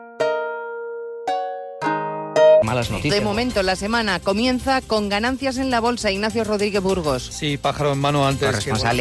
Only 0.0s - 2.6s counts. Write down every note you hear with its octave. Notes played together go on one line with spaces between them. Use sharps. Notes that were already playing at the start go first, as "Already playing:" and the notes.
Already playing: A#3
A#4 D#5
C#5 F#5
D#3 G#3 D#4
A#4 D#5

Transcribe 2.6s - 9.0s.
malas noticias. De momento, la semana comienza con ganancias en la bolsa. Ignacio Rodríguez Burgos. Sí, pájaro en mano antes. Corresponsal